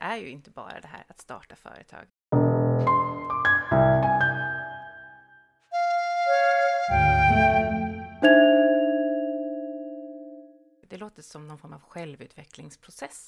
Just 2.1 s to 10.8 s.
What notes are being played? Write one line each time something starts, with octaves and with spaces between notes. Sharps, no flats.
E1
C6
D6
G#6
C2
G#5
G6
F5
C#5
D2 G#2 G5
F2 A3
D4 D#4 C5 E5 G#6 F7